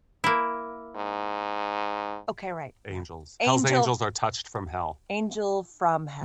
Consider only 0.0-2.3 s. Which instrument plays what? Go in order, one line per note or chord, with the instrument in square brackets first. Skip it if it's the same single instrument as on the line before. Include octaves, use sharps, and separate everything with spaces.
[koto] A#3 E4
[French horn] G#2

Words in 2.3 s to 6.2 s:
Okay, right. angels hell's angels are touched from hell Angel from hell.